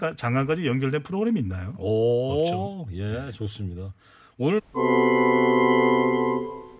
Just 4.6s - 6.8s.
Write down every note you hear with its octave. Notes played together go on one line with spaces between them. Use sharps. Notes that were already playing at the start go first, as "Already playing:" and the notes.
C3 B3 F#4 A4 B5 C6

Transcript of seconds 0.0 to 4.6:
가- 장관까지 연결된 프로그램이 있나요? 오, 예, 좋습니다. 오늘